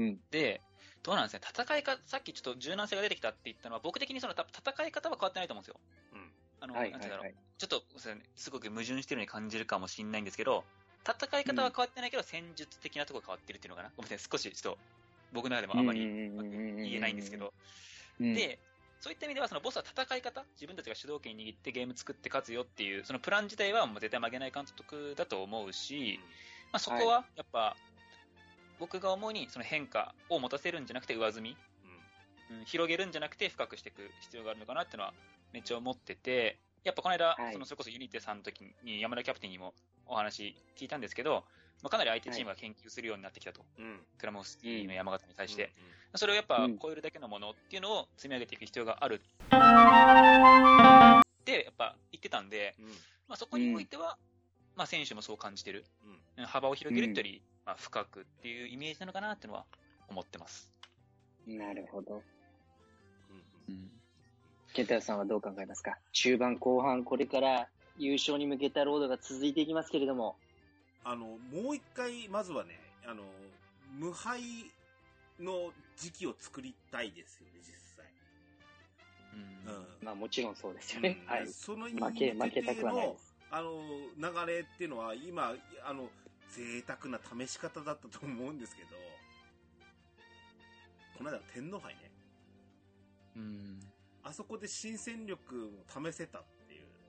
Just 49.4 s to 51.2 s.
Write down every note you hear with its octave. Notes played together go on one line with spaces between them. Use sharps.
C4
A#3 E6
D6
C6
C4 A#5
G5
A#5
A5
C6
D6
A#3
C4
A#3